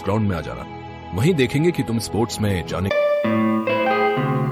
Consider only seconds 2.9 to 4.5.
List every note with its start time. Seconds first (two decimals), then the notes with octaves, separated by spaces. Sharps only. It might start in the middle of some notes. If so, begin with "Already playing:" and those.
2.91 D5
3.24 A2
3.67 E4 C5
3.86 G#4 G5
4.17 D2 C3